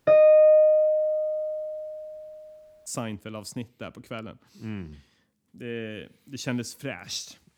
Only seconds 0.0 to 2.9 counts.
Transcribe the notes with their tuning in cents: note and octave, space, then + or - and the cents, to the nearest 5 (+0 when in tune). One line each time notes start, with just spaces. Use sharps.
D#5 -15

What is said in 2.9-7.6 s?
Seinfeld-avsnitt där på kvällen. Mm. Det, det kändes fräscht.